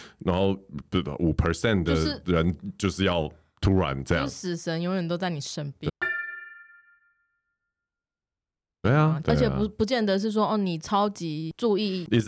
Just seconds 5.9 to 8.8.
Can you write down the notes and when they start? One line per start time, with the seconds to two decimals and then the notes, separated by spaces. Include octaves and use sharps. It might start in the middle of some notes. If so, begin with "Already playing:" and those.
6.02 F6 A6 D7